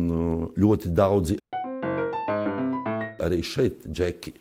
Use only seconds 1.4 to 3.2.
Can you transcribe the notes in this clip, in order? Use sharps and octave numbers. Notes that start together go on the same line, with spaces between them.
F#5
C4
F#1
A#4
A5
G#2
G2
C3
B5
A2
A#6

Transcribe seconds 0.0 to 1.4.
uh, ļoti daudzi